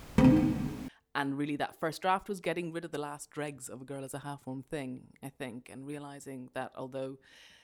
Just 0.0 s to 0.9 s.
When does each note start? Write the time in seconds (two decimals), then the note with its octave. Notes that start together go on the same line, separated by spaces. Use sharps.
0.18 C4
0.24 D3
0.30 D#4
0.37 B3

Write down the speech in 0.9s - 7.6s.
and really that first draft was getting rid of the last dregs of a girl as a half formed thing, I think, and realizing that although